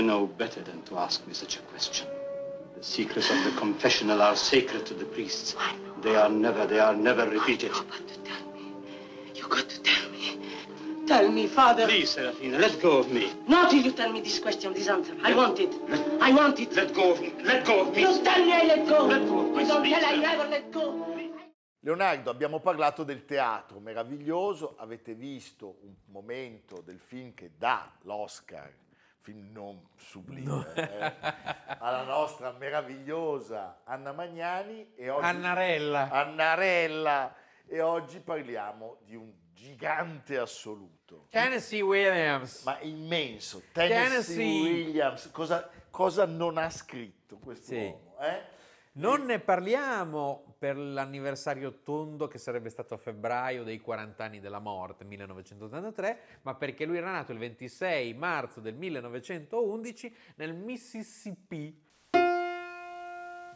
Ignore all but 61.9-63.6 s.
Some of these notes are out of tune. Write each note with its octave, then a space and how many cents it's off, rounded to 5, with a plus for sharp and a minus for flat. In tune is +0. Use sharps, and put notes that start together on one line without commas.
F4 +10